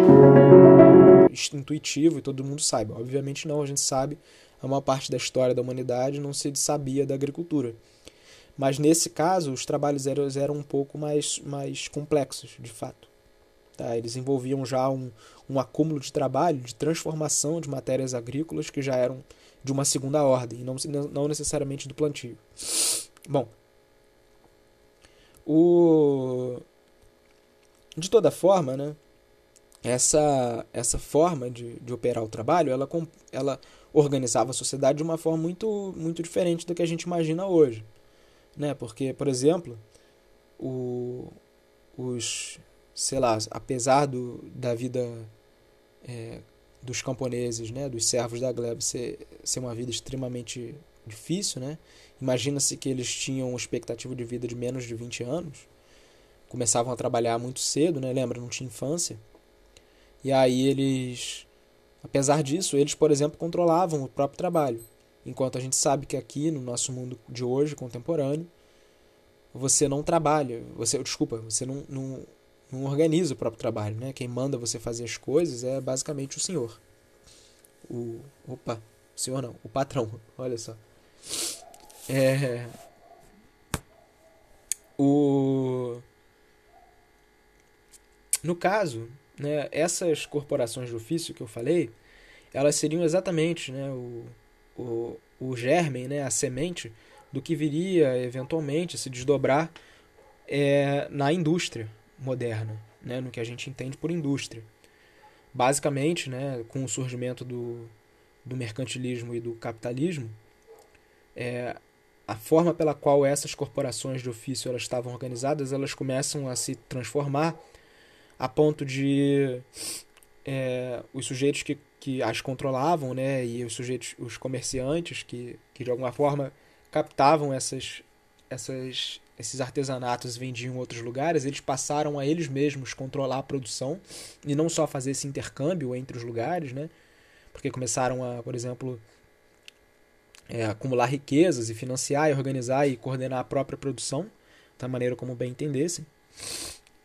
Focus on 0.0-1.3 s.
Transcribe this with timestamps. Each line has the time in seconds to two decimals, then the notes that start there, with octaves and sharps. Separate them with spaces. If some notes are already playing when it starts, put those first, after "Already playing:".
Already playing: F#3 E4
0.08 C#3
0.23 C#4
0.36 C#4
0.51 F#3
0.65 E4
0.79 E4
0.93 F#3
1.07 F#3